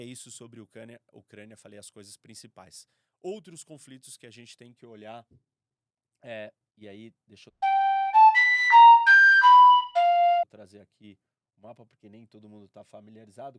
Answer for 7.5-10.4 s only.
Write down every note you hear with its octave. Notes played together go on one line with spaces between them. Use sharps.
G5
A5
B6
A#5
G6
B5
F5